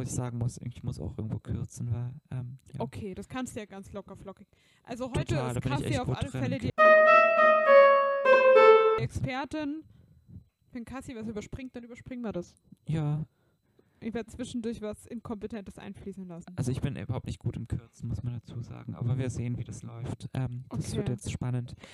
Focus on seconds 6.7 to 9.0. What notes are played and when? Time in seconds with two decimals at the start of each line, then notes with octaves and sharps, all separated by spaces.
6.79 D#5
7.07 E5
7.37 D#5
7.67 C#5
8.25 C5
8.56 A4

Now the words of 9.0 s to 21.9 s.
Expertin. Wenn Cassie was überspringt, dann überspringen wir das. Ja, Ich werde zwischendurch was Inkompetentes einfließen lassen. also ich bin überhaupt nicht gut im Kürzen, muss man dazu sagen, aber wir sehen, wie das läuft. Ähm, das Okay. wird jetzt spannend.